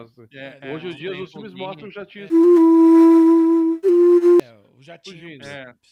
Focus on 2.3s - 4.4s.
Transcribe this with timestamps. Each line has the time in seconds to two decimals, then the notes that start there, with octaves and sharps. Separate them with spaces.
2.31 E4
2.44 F4
2.57 E4
3.84 G4
3.89 F4
4.21 F4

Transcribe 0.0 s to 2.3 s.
Os- É, Hoje é, os dias os filmes mostram os jatinhos.